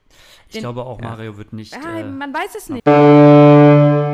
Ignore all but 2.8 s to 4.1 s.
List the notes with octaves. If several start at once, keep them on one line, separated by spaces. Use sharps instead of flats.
D3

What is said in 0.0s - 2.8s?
Ich Den, glaube auch, Mario ja. wird nicht. Ah, äh, man weiß es nicht.